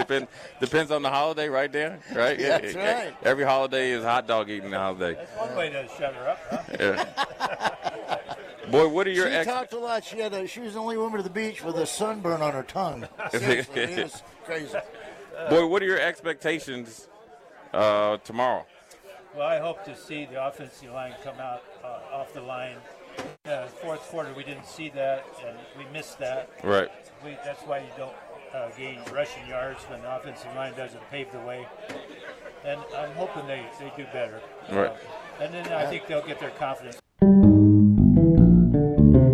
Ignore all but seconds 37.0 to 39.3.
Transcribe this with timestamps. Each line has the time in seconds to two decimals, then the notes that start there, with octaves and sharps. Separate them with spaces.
37.22 G3
37.43 G#2
37.98 G1
38.17 E3
38.38 A#1
38.74 D3
38.98 D2
39.14 C3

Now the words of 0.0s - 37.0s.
Depend, depends on the holiday. Right, Dan. Right. That's right. Every holiday is hot dog eating holiday. That's one way to shut her up. Huh? Yeah. Boy, what are your She ex- talked a lot. She had a, she was the only woman at the beach with a sunburn on her tongue. Seriously, it was crazy. boy? What are your expectations uh, tomorrow? Well, I hope to see the offensive line come out uh, off the line. Uh, fourth quarter, we didn't see that, and we missed that. Right. We, that's why you don't uh, gain rushing yards when the offensive line doesn't pave the way. And I'm hoping they, they do better. Right. And then I think they'll get their confidence.